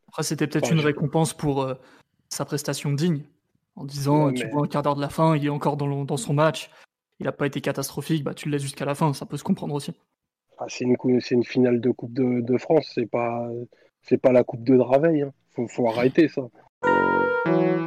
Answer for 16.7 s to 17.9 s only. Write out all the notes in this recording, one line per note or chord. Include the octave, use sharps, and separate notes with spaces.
F#1 A#4 B4 A#5
E3 F#3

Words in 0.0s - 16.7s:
Après, c'était peut-être une récompense pour euh, sa prestation digne. En disant, tu vois, un quart d'heure de la fin, il est encore dans, dans son match. Il n'a pas été catastrophique, bah, tu le laisses jusqu'à la fin. Ça peut se comprendre aussi. Ah, c'est une, une finale de Coupe de, de France. C'est pas, c'est pas la Coupe de Draveil. Hein. Faut, faut arrêter ça.